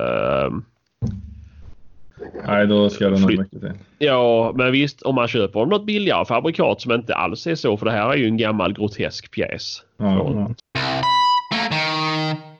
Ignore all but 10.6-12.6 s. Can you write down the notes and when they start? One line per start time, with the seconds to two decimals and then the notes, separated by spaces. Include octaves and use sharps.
10.75 C2
11.03 B5
11.52 A3 A#3
11.72 D#3